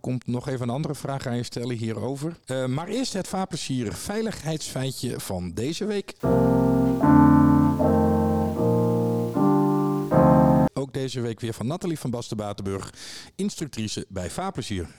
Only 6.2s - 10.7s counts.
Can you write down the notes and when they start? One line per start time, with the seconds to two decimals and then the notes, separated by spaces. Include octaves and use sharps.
6.23 C2 C3 F3 A#3
7.01 F2 D3 A3
7.79 F2 D#3 A3 C4
8.56 A#2 F3 A#3 D#4
9.34 D3 G3 D4 F4
10.11 D2 C3 F3 C4 D#4